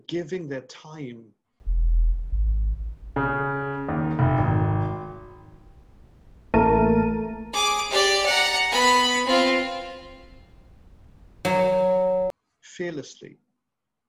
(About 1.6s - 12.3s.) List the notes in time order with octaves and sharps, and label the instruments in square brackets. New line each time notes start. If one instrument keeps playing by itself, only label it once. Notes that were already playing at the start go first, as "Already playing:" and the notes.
[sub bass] E1
G#1
[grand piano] C#3
D#2
F1
G#1
[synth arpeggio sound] A1 A3 A#3 A#4 A5 D#7
[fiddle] G#4 D6
G4 D5
F#5 A#5
B3 B5
C4 F4
[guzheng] F#3